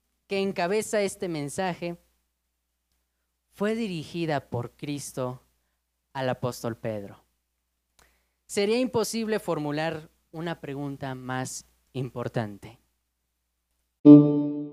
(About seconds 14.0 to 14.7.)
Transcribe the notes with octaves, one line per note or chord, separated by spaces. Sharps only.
D3